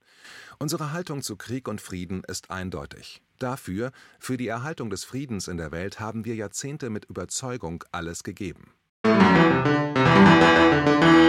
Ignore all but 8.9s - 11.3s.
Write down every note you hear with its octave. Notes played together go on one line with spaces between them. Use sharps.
A2 A3
G3
F#2 F#3
F#3
E2 E3
C3
D3
C3
E2 E3
G2 G3
E2 E3
E2 E3
E2 E3
D3
D3
E2 E3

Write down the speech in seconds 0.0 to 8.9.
Unsere Haltung zu Krieg und Frieden ist eindeutig. Dafür, für die Erhaltung des Friedens in der Welt haben wir Jahrzehnte mit Überzeugung alles gegeben.